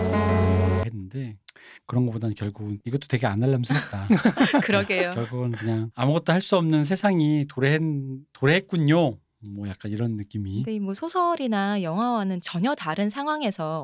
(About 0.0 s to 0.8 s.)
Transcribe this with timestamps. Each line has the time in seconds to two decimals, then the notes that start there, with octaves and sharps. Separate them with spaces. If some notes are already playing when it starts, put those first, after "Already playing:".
Already playing: F#2 A3
0.13 G#3
0.28 A3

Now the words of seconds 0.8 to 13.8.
했는데 그런 것보다는 결국은 이것도 되게 안날람스럽다. 그러게요. 결국은 그냥 아무것도 할수 없는 세상이 도래했, 도래했군요. 뭐 약간 이런 느낌이. 근데 이뭐 소설이나 영화와는 전혀 다른 상황에서